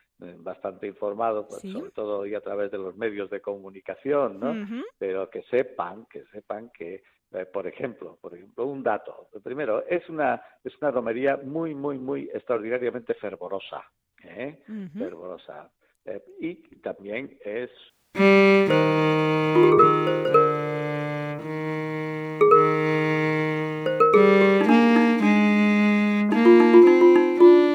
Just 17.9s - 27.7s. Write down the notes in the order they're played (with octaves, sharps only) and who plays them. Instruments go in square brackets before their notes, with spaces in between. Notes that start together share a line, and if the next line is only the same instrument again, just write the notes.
[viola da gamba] G3
[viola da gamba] D#3 [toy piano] C5
[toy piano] F4
G4
G#4
[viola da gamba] D#3 [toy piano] A#4
[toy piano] C5
C5
[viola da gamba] D3 [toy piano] A#4
[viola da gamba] D#3
[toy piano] G#4
[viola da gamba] D#3 [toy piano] A#4
[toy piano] C5
A#4
[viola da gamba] G3 [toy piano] G#4
[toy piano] G4
D#4
[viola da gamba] A#3 [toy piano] D4
[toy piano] D#4
[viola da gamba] G#3 [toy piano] D4
[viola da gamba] A#3 [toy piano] D#4
[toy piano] F4
D#4
F4
[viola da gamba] C4 [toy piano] D#4
[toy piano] F4
D#4
[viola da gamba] D4 [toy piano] F4